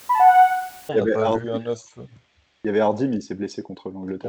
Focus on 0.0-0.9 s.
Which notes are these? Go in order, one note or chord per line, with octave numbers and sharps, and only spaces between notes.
B5
A5
F#5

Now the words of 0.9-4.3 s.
On n'a pas eu un neuf. Il y avait Hardy, mais il s'est blessé contre l'Angleterre.